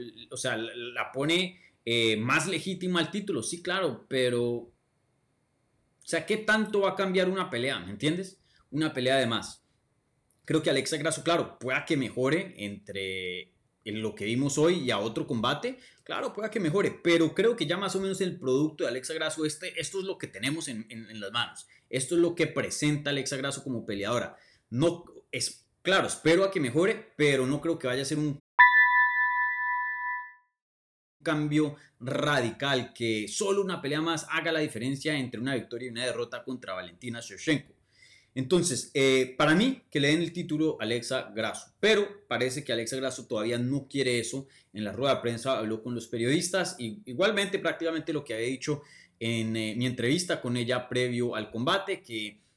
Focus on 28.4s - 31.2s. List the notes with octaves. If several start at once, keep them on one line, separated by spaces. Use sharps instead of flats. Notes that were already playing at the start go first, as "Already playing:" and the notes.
B5 A6 B6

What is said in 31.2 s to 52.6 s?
cambio radical, que solo una pelea más haga la diferencia entre una victoria y una derrota contra Valentina Shevchenko. Entonces, eh, para mí, que le den el título Alexa Grasso, pero parece que Alexa Grasso todavía no quiere eso. En la rueda de prensa habló con los periodistas igualmente prácticamente lo que había dicho en eh, mi entrevista con ella previo al combate, que